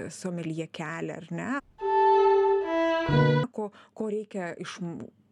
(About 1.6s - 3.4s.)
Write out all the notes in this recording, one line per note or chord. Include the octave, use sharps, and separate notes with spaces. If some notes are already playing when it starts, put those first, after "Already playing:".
G4 A4
E4
B2 D3 A#3 B4